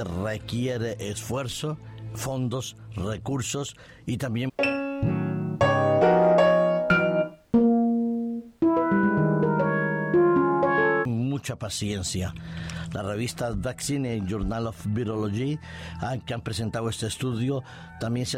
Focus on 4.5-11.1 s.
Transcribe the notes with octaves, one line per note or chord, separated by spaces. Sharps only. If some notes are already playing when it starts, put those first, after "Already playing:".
C#4 E7
A2 D#3 F#3
G#2 C#3 B3 D#4 G4 C#5
F3 C#4 F#4 A#4 D#5 F5
C#5
B2 D#3 E3 F#3 F6 D7
A#3
E4
B4
G3
G#3
D#3
A#4
C#5
F4
C#4
C#5
A4